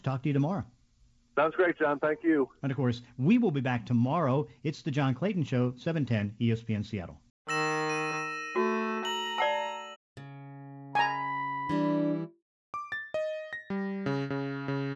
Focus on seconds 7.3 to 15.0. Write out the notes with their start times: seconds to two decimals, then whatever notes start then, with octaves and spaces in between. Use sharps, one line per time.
7.49 D#3 E6 A#6 E7
7.90 D#7
8.56 A3 F#4
9.05 A#5 F#7
9.38 D5 F#5 A5
10.17 C#3
10.95 G#5 A#5 B5
11.69 E3 G3 D4 E4
12.74 D6
12.92 A6
13.14 D#5
13.53 A#6
13.70 G3
14.06 C#3
14.30 C#3
14.68 C#3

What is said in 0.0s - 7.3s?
Talk to you tomorrow. Sounds great, John. Thank you. And of course, we will be back tomorrow. It's the John Clayton Show, 710 ESPN Seattle.